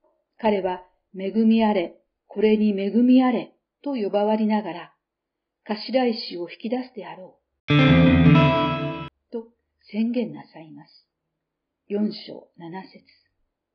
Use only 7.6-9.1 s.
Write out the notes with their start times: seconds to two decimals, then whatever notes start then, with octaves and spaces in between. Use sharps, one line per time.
7.70 D3
7.79 C4
7.88 E2
8.07 E2
8.26 D3
8.35 E4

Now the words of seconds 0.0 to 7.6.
彼は恵みあれ、これに恵みあれ、と呼ばわりながら、頭石を引き出すであろ